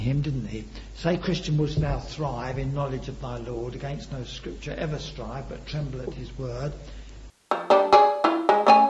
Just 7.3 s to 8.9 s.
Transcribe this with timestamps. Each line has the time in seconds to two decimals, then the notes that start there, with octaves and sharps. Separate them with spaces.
7.51 F3
7.70 G3 D4
7.93 G#4 D5
8.24 E4 F4
8.49 G#3
8.67 A3 C#4 G#5